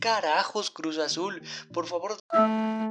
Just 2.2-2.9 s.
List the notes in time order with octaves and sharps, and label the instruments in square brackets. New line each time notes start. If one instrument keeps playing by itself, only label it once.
[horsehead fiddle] A3 [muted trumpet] E5